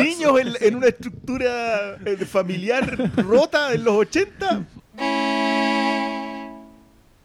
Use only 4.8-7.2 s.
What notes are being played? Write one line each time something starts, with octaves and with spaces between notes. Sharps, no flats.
A3 C#4 E4